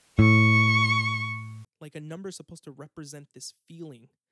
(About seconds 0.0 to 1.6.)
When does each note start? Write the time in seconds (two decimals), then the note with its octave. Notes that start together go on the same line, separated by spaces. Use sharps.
0.19 A2 C#6